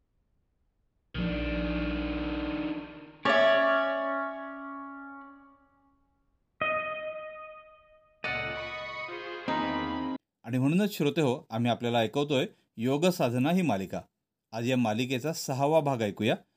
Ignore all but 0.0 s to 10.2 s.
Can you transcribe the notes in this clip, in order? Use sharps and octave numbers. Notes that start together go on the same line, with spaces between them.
A#1 D#3 F3 D4
C#4 C#5 D5 E5
D#5
C#2 A#2 A4 D5 D#5 F#5
B5 C#6 D#6 C#7
F4 G#4 C5
E2 D#3 A#3 C4 D#4 G#4 B5